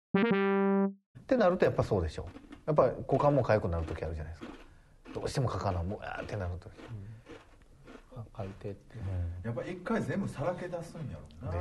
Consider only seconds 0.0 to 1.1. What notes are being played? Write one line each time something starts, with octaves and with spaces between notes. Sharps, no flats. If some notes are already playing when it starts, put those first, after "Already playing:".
G3
A#3
G3